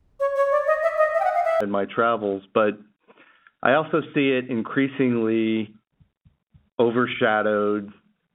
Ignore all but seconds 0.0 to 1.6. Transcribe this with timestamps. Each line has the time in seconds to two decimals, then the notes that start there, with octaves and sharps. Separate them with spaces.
0.20 C#5
0.36 C#5
0.52 D5
0.67 D#5
0.83 E5
0.98 D#5
1.14 E5
1.20 G5
1.24 F#5
1.35 F5
1.45 E5